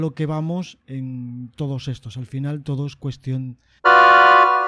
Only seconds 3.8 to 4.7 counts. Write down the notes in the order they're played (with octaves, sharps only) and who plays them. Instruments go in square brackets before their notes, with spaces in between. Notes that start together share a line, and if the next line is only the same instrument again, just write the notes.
[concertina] F4 F#4 B4 D5 B5 F6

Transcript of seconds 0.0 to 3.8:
lo que vamos en todos estos. Al final todo es cuestión